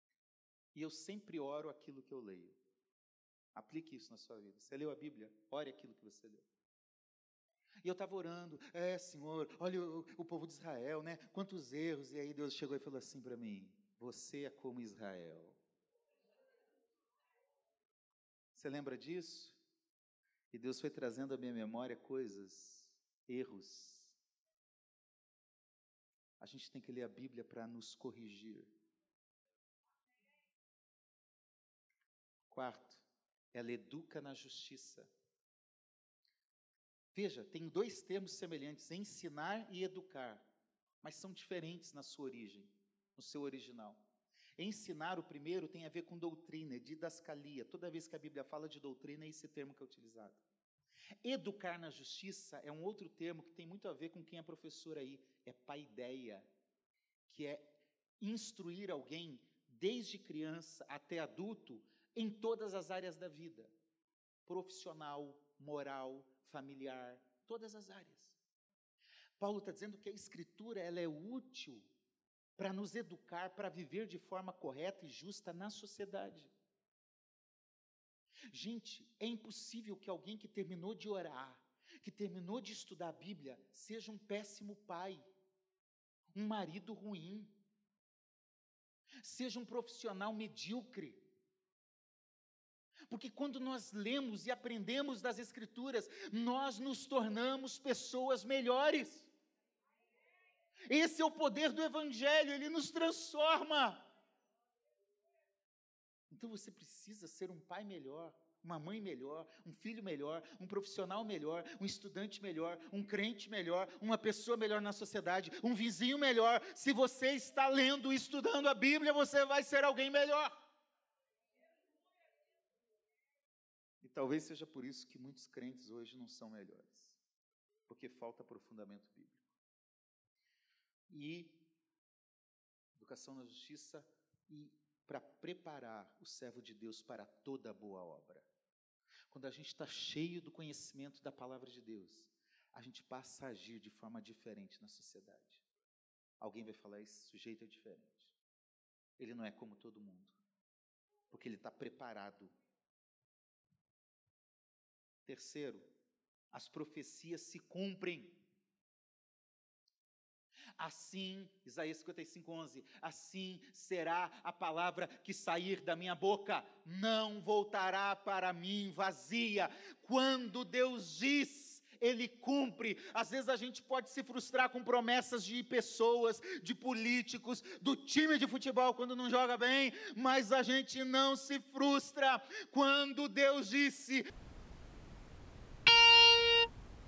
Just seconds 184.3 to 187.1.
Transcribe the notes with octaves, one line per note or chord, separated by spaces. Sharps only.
A#4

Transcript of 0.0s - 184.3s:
E eu sempre oro aquilo que eu leio. Aplique isso na sua vida. Você leu a Bíblia? Ore aquilo que você leu. E eu estava orando, é, Senhor, olha o, o, povo de Israel, né? Quantos erros. E aí Deus chegou e falou assim para mim: Você é como Israel. Você lembra disso? E Deus foi trazendo à minha memória coisas, erros. A gente tem que ler a Bíblia para nos corrigir. Quarto, ela educa na justiça. Veja, tem dois termos semelhantes, ensinar e educar, mas são diferentes na sua origem, no seu original. Ensinar, o primeiro, tem a ver com doutrina, é didascalia. Toda vez que a Bíblia fala de doutrina, é esse termo que é utilizado. Educar na justiça é um outro termo que tem muito a ver com quem é professor aí, é paideia, que é instruir alguém desde criança até adulto em todas as áreas da vida, profissional, moral, familiar, todas as áreas. Paulo está dizendo que a escritura ela é útil para nos educar, para viver de forma correta e justa na sociedade. Gente, é impossível que alguém que terminou de orar, que terminou de estudar a Bíblia, seja um péssimo pai, um marido ruim, seja um profissional medíocre, porque quando nós lemos e aprendemos das Escrituras, nós nos tornamos pessoas melhores. Esse é o poder do Evangelho, ele nos transforma. Então você precisa ser um pai melhor, uma mãe melhor, um filho melhor, um profissional melhor, um estudante melhor, um crente melhor, uma pessoa melhor na sociedade, um vizinho melhor. Se você está lendo e estudando a Bíblia, você vai ser alguém melhor. Talvez seja por isso que muitos crentes hoje não são melhores, porque falta aprofundamento bíblico. E educação na justiça e para preparar o servo de Deus para toda boa obra. Quando a gente está cheio do conhecimento da palavra de Deus, a gente passa a agir de forma diferente na sociedade. Alguém vai falar: esse sujeito é diferente. Ele não é como todo mundo, porque ele está preparado Terceiro, as profecias se cumprem. Assim, Isaías 55, 11: Assim será a palavra que sair da minha boca, não voltará para mim vazia. Quando Deus diz, ele cumpre. Às vezes a gente pode se frustrar com promessas de pessoas, de políticos, do time de futebol quando não joga bem, mas a gente não se frustra quando Deus disse,